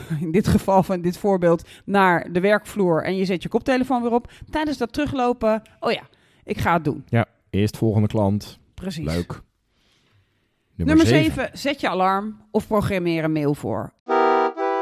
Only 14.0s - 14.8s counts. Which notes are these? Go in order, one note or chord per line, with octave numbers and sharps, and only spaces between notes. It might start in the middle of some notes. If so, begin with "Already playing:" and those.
B3 E4 G4 A#4
E4 G4 B4